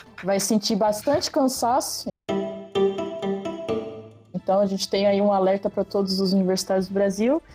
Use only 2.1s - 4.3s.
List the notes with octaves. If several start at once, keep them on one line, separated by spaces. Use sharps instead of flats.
G3 E4
G3 G4
E4
G3
E4
A2 D4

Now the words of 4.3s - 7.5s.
Então a gente tem aí um alerta para todos os universitários do Brasil